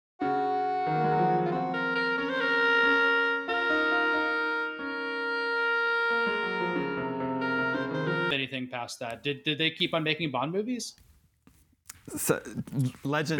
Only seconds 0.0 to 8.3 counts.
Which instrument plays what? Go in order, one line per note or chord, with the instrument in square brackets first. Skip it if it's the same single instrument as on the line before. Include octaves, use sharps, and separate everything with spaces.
[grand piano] C#3 [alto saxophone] F#4
[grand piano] D#3
A#3
G#3
F#3
F3
[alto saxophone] F4
[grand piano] C4 [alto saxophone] F#4
[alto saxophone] A#4
A#4
[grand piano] C#4 [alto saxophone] A#4
[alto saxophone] C5
A#4
[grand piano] C#4
[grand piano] F4 [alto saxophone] A#4
[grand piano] D#4
F4
D#4
[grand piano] C#4 [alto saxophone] A#4
[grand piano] A#3
G#3
F#3
F3
C#3
C3
C3
[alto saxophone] A#4
[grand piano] C3
[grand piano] C#3 [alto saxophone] C5
[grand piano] D#3 [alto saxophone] C5
[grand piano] F3 [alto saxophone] A#4